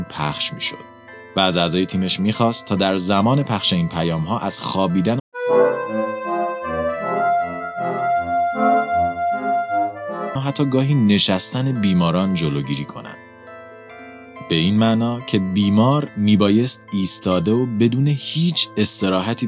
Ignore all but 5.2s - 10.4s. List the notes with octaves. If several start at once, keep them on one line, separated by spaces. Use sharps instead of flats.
B4
C3 E3 A3 D4
C5
A2
F3 G#3
E2 D5
E5
C3 F3 G#3
F5
F2 E5
F5
C3 F3 G#3 E5
F5
F2
D3 A3 C4
F2
C3 G#3
G#2
D5
F3 G#3 C4
E5